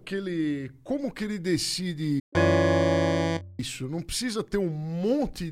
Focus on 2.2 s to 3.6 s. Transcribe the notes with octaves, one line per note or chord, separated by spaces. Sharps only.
F#2 E3 C#4 F4 C#5 D5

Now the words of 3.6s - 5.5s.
isso? Não precisa ter um monte